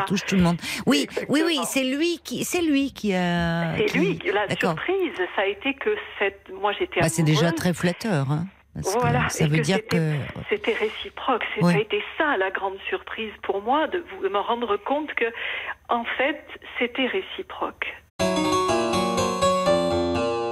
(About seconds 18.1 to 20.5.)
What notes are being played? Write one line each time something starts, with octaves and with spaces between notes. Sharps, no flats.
F#3 E4
D#4
F#3
F#4
A#2 E4
F#3 F#4
F#3 C5
F#3 C#5
F2 D5
F2
A#2